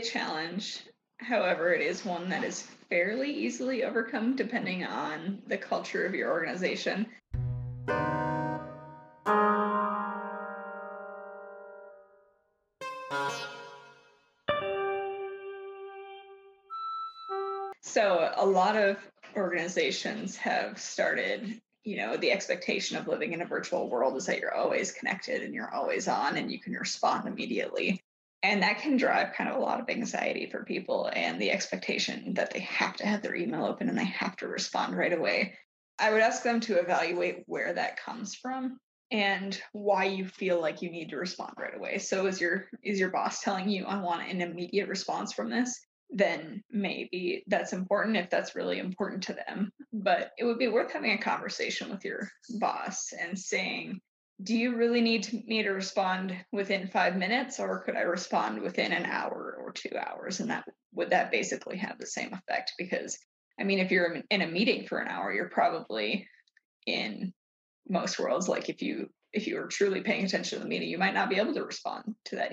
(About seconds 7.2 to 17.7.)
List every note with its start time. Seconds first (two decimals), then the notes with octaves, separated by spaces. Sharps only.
7.34 B2
7.88 E2 D3 B3 D#4 B4 C5 D5
9.26 G3 G#3 A#4 D#5
12.81 C5
13.11 C#3
13.28 A#3
14.49 D5 D6
14.62 G4
16.70 E6
17.30 G4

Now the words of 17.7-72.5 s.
So, a lot of organizations have started, you know, the expectation of living in a virtual world is that you're always connected and you're always on and you can respond immediately. And that can drive kind of a lot of anxiety for people and the expectation that they have to have their email open and they have to respond right away. I would ask them to evaluate where that comes from and why you feel like you need to respond right away. So is your is your boss telling you I want an immediate response from this? Then maybe that's important if that's really important to them. But it would be worth having a conversation with your boss and saying, do you really need me to respond within five minutes or could I respond within an hour or two hours? And that would that basically have the same effect? Because I mean, if you're in a meeting for an hour, you're probably in most worlds like if you if you were truly paying attention to the meeting you might not be able to respond to that